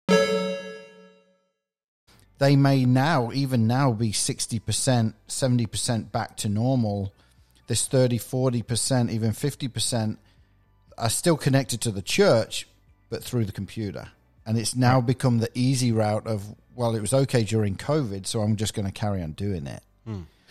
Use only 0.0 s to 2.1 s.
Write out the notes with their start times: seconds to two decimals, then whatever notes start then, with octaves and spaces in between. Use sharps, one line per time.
0.09 F#3 A4 C#5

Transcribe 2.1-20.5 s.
they may now even now be 60% 70% back to normal this 30 40% even 50% are still connected to the church but through the computer. And it's now become the easy route of well it was okay during covid so i'm just going to carry on doing it.